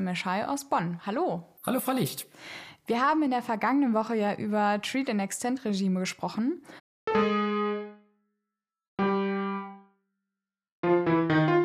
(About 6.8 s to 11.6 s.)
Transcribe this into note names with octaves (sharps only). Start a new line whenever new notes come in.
A4
G#3 G#4
G3 G4
F3 F4
E3 E4
D#3 D#4
F4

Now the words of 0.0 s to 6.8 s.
Meschai aus Bonn. Hallo. Hallo, Frau Licht. Wir haben in der vergangenen Woche ja über Treat and Extend Regime gesprochen.